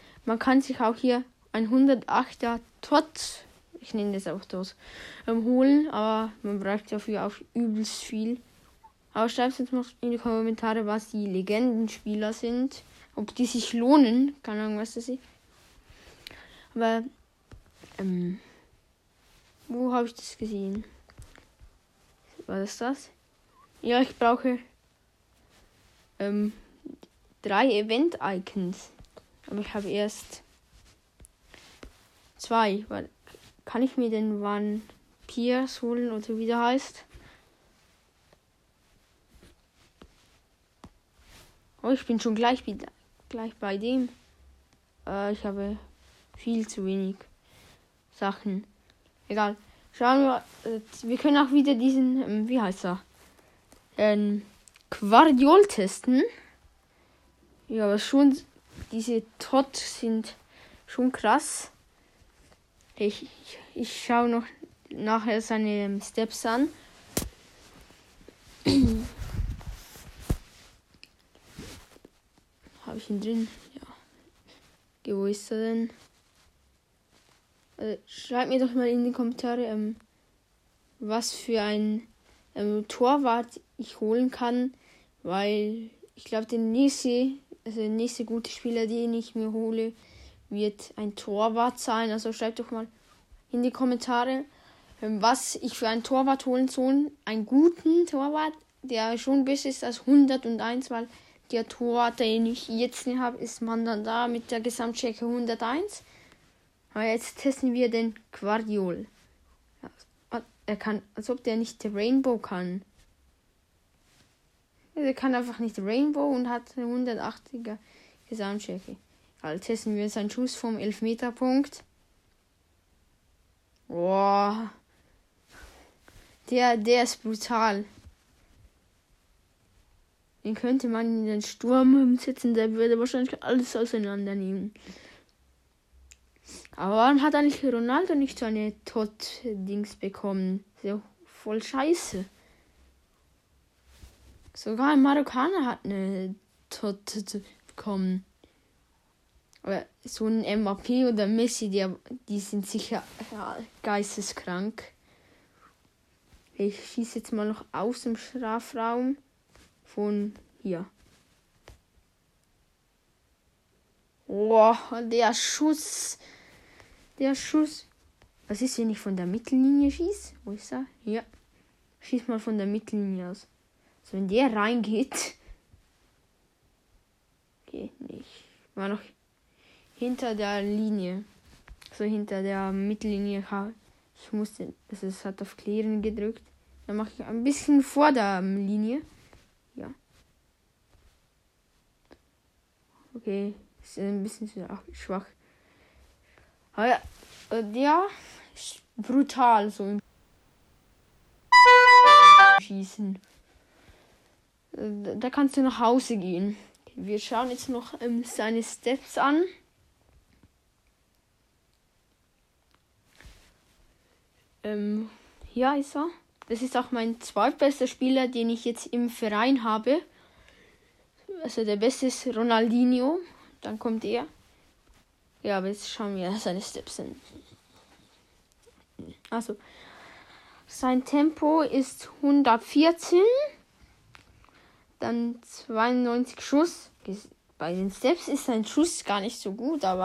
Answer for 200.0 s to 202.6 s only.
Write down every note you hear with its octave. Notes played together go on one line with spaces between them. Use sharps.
B5
B4
B5
D5
D6
G5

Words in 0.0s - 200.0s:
man kann sich auch hier ein 108er Tot ich nenne das auch das, ähm, holen, aber man braucht dafür auch übelst viel. Aber schreibt uns noch in die Kommentare, was die Legendenspieler sind. Ob die sich lohnen. Keine Ahnung, was das ist. Aber, ähm, wo habe ich das gesehen? War das das? Ja, ich brauche ähm, drei Event-Icons. Aber ich habe erst zwei, weil kann ich mir den One Piers holen oder wie der heißt? Oh, ich bin schon gleich, gleich bei dem. Äh, ich habe viel zu wenig Sachen. Egal. Schauen wir. Äh, wir können auch wieder diesen, ähm, wie heißt er? Ähm, Quardiol testen. Ja, aber schon diese Tot sind schon krass. Ich, ich, ich schaue noch nachher seine Steps an. Habe ich ihn drin? Ja. Wo ist er denn? Also, schreibt mir doch mal in die Kommentare, ähm, was für ein ähm, Torwart ich holen kann, weil ich glaube, der nächste, also der nächste gute Spieler, den ich mir hole, wird ein Torwart sein. Also schreibt doch mal in die Kommentare, ähm, was ich für einen Torwart holen soll. Einen guten Torwart, der schon besser ist als 101, weil der Torwart, den ich jetzt nicht habe, ist man dann da mit der Gesamtstärke 101. Aber jetzt testen wir den Guardiol. Er kann, als ob der nicht Rainbow kann. Er kann einfach nicht Rainbow und hat eine 180er Gesamtstärke. Also testen wir seinen Schuss vom Elfmeterpunkt. Boah. Der, der ist brutal. Den könnte man in den Sturm setzen, der würde wahrscheinlich alles auseinandernehmen. Aber warum hat eigentlich Ronaldo nicht so eine Tot-Dings bekommen? So voll scheiße. Sogar ein Marokkaner hat eine Tot bekommen. Aber so ein MVP oder Messi, die, die sind sicher ja, geisteskrank. Ich schieße jetzt mal noch aus dem Strafraum von hier. Oh, der Schuss. Der Schuss. Was ist, wenn ich von der Mittellinie schieße? Wo ist er? Hier. Schieß mal von der Mittellinie aus. So, wenn der reingeht. Geht nicht. War noch hinter der Linie. So hinter der Mittellinie. Ich musste, also es hat auf Klären gedrückt. Dann mache ich ein bisschen vor der Linie. Ja. Okay, ist ein bisschen schwach. Aber ja, ja, ist brutal so im